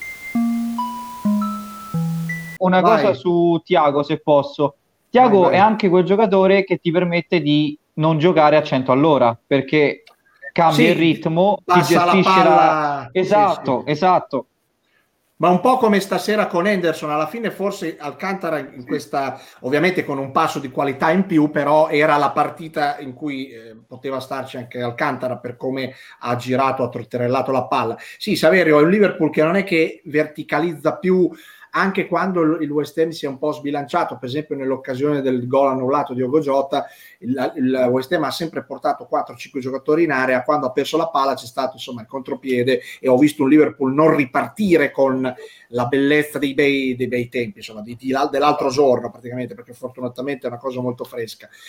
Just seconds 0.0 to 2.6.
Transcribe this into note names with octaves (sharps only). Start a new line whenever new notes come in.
C7
A#3
B5
G#3
E6
E3
B6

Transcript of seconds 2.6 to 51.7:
una Vai. cosa su Tiago, se posso. Tiago è anche quel giocatore che ti permette di non giocare a 100 all'ora, perché cambia sì, il ritmo, ti gestisce la... la... Esatto, sì, sì. esatto Ma un po' come stasera con Henderson, alla fine forse Alcantara in questa, ovviamente con un passo di qualità in più, però era la partita in cui eh, poteva starci anche Alcantara per come ha girato, ha trotterellato la palla. Sì, Saverio è un Liverpool che non è che verticalizza più anche quando il West Ham si è un po' sbilanciato, per esempio nell'occasione del gol annullato di Ogo Jota, il, il West Ham ha sempre portato 4-5 giocatori in area, quando ha perso la palla c'è stato insomma il contropiede e ho visto un Liverpool non ripartire con la bellezza dei bei, dei bei tempi, insomma, di, di, dell'altro giorno praticamente, perché fortunatamente è una cosa molto fresca.